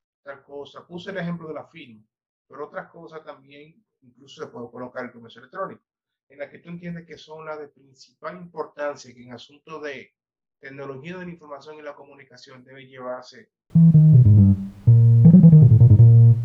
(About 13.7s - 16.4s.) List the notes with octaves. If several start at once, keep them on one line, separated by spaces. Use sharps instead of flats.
E3
D#3
B2
G#2
G2
A#2
E3
F#3
E3
D#3
A#2
A2
A#2
G#2
A#2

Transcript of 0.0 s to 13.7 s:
tal cosa, puse el ejemplo de la firma, pero otras cosas también incluso se puede colocar el comercio electrónico, en la que tú entiendes que son las de principal importancia que en asunto de tecnología de la información y la comunicación debe llevarse